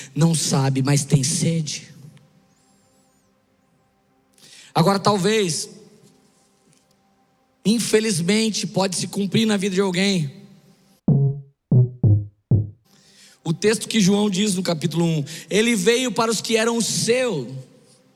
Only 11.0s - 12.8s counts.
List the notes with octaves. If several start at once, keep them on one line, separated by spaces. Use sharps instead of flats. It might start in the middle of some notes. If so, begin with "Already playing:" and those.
C#3
B2
G#2
G#2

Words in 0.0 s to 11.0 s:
não sabe, mas tem sede. Agora, talvez infelizmente, pode se cumprir na vida de alguém.